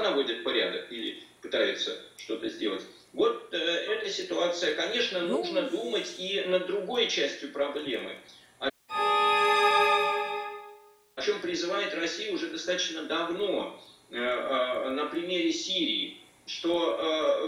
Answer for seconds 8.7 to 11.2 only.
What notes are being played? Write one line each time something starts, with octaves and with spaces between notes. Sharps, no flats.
G#4 D5 G#5 A5 D#6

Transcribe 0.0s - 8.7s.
наводят порядок или пытаются что-то сделать. Вот э, эта ситуация, конечно, ну. нужно думать и над другой частью проблемы, о